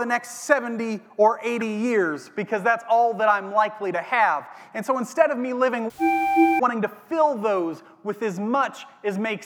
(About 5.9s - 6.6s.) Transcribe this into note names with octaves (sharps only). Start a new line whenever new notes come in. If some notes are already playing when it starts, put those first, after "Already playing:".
E4 G5
E4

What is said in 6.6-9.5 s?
wanting to fill those with as much as makes